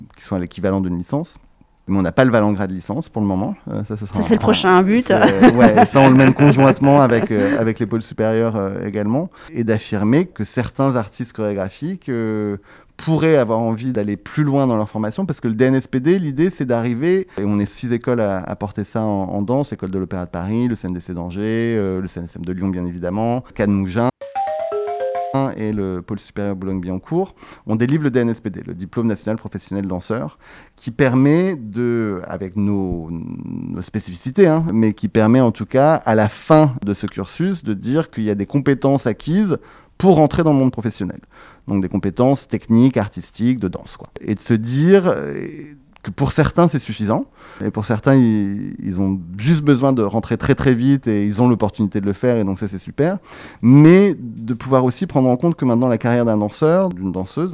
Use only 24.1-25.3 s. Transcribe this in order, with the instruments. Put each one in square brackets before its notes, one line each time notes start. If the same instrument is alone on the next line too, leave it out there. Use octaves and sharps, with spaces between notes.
[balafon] C#5
G5
D#5
E5
G#4
F5
C5
F5